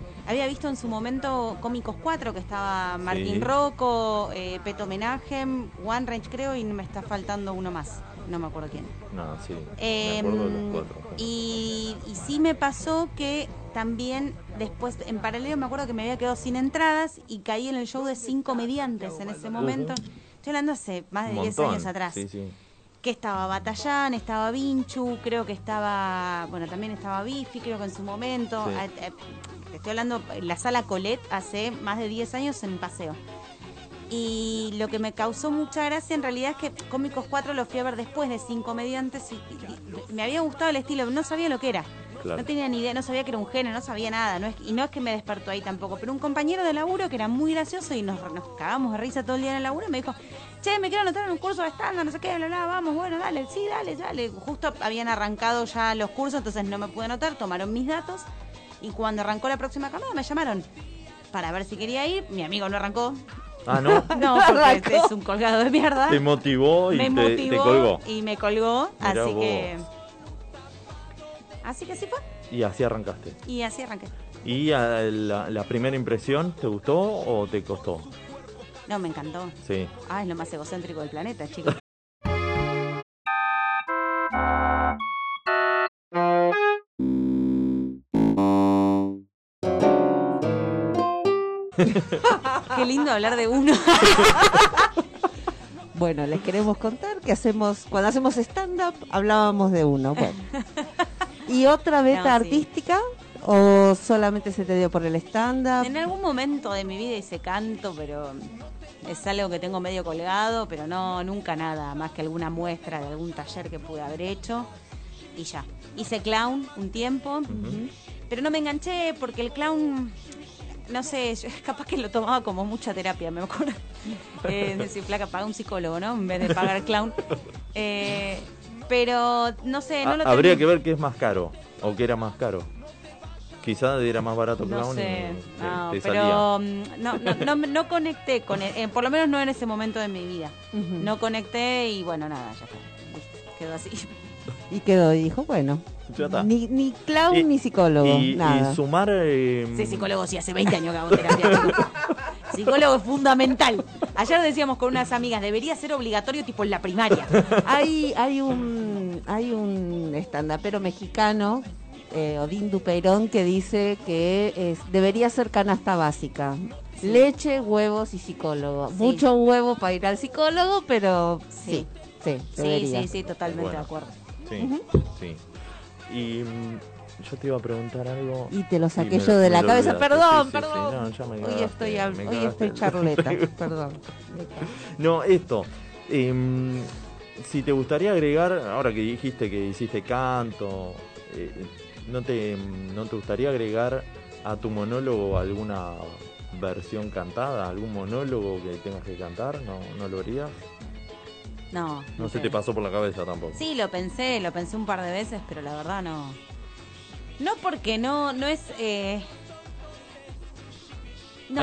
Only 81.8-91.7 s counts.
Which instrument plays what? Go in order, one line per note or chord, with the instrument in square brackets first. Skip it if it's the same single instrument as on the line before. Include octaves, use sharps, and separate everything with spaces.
[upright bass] F2 [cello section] F4 G#4 D5
[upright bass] D3 D4
[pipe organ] G5 A5 D#6
E4 C5
D2 C4 F#5
C#6
F#4 D#5 E5 A5 F6 F#6
[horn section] F3
G#4
[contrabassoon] C2
A1
G2
[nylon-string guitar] F2 F#3
C#3 F3 F#3 G#3 D4 F#4
D#2 A2 D#3 E3
F4 C5
G4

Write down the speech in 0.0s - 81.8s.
Había visto en su momento Cómicos 4, que estaba Martín Sí. Rocco, eh, Peto One Range creo, y me está faltando uno más. No me acuerdo quién. No, sí. Eh, me acuerdo de los cuatro. y, y sí me pasó que también después, en paralelo, me acuerdo que me había quedado sin entradas y caí en el show de cinco mediantes en ese momento. Estoy hablando hace más de Un 10 montón. años atrás. Sí, sí. Que estaba Batallán, estaba Vinchu, creo que estaba, bueno, también estaba Bifi, creo que en su momento. Sí. Eh, eh, estoy hablando en la sala Colette hace más de 10 años en paseo. Y lo que me causó mucha gracia en realidad es que Cómicos 4 lo fui a ver después de cinco comediantes y, y- y me había gustado el estilo, no sabía lo que era. Claro. No tenía ni idea, no sabía que era un género, no sabía nada. No es, y no es que me despertó ahí tampoco, pero un compañero de laburo que era muy gracioso y nos, nos cagamos de risa todo el día en el laburo me dijo, che, me quiero anotar en un curso de estándar, no sé qué, bla, bla, vamos, bueno, dale, sí, dale, dale. Justo habían arrancado ya los cursos, entonces no me pude anotar, tomaron mis datos y cuando arrancó la próxima camada me llamaron para ver si quería ir. Mi amigo no arrancó. Ah, ¿no? No, porque es un colgado de mierda. Te motivó y me te, motivó te colgó. y me colgó, Mirá así vos. que así que así fue Y así arrancaste. y así arranqué. ¿Y a la, la primera impresión te gustó o te costó? No, me encantó. Sí. Ah, es lo más egocéntrico del planeta, chicos.